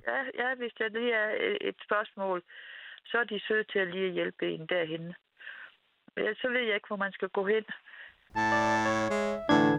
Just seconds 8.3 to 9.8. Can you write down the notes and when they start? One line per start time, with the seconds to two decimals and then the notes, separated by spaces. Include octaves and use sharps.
8.36 A2 A5
8.52 D5
8.85 C#5
9.10 G#3 E5
9.49 A2 D3 E3 A3 D4 A5 G#6